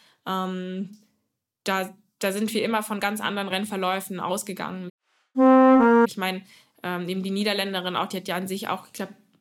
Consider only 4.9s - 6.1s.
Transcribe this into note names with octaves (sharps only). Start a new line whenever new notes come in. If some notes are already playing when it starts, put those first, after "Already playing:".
C4
A#3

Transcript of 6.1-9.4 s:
Ich meine, ähm, eben die Niederländerin auch, die hat ja an sich auch, ich glaube,